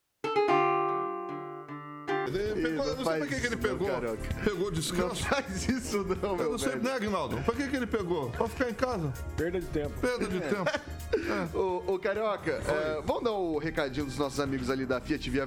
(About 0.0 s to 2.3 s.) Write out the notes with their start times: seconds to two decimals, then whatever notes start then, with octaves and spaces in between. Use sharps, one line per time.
0.24 A4
0.36 G#4
0.48 D3 F4 G4
0.89 F#3
1.29 D3
1.68 D3
2.07 D3 F4 G4